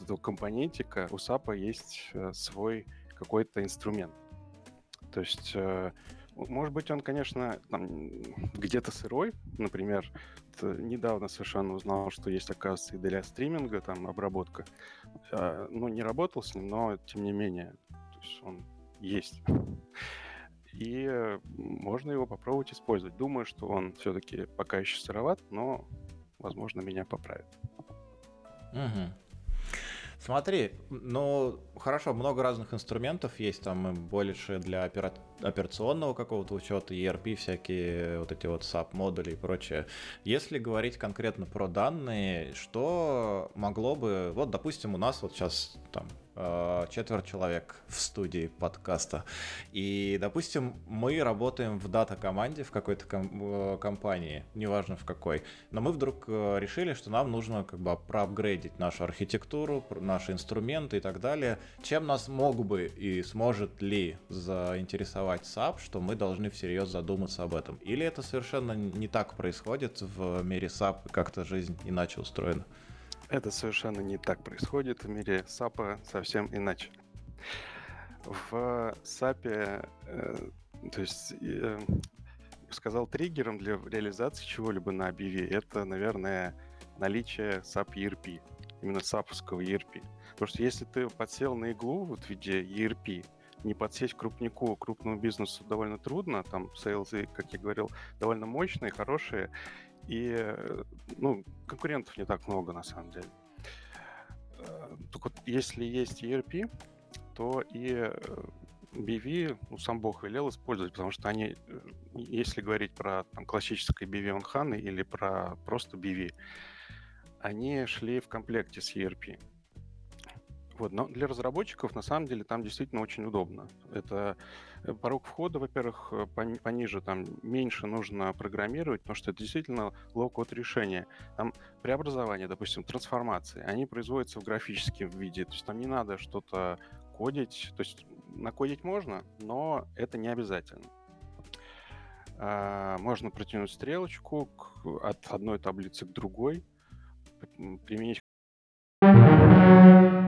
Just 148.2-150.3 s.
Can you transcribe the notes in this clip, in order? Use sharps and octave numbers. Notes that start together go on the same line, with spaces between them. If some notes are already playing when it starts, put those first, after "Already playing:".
G3
A#2
D#3
F#2
F#3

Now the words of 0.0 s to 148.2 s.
этого компонентика у SAP есть э, свой какой-то инструмент. То есть э, может быть, он, конечно, там где-то сырой. Например, недавно совершенно узнал, что есть, оказывается, и для стриминга там обработка. А, ну, не работал с ним, но тем не менее, то есть он есть. И можно его попробовать использовать. Думаю, что он все-таки пока еще сыроват, но, возможно, меня поправит. Угу. Смотри, ну хорошо, много разных инструментов есть, там больше для опера... операционного какого-то учета, ERP, всякие вот эти вот SAP-модули и прочее. Если говорить конкретно про данные, что могло бы, вот допустим, у нас вот сейчас там Э, четверть человек в студии подкаста. И, допустим, мы работаем в дата-команде в какой-то ком- э, компании, неважно в какой, но мы вдруг э, решили, что нам нужно как бы проапгрейдить нашу архитектуру, наши инструменты и так далее. Чем нас мог бы и сможет ли заинтересовать SAP, что мы должны всерьез задуматься об этом? Или это совершенно не так происходит в мире SAP, как-то жизнь иначе устроена? Это совершенно не так происходит в мире SAP совсем иначе. В SAP, э, то есть э, сказал триггером для реализации чего-либо на BV, это, наверное, наличие SAP ERP, именно SAP-овского ERP. Потому что если ты подсел на иглу вот в виде ERP, не подсесть крупнику, крупному бизнесу довольно трудно. Там сейлзы, как я говорил, довольно мощные, хорошие. И э, ну, конкурентов не так много, на самом деле. Э, только вот если есть ERP, то и BW, э, ну, сам Бог велел использовать, потому что они, если говорить про там, классическое BW on HANA или про просто BW, они шли в комплекте с ERP. Вот, но для разработчиков на самом деле там действительно очень удобно. Это э, порог входа, во-первых, э, пониже, там меньше нужно программировать, потому что это действительно low-code решение. Там преобразование, допустим, трансформации, они производятся в графическом виде, то есть там не надо что-то кодить, то есть накодить можно, но это не обязательно. А, можно протянуть стрелочку от одной таблицы к другой– применить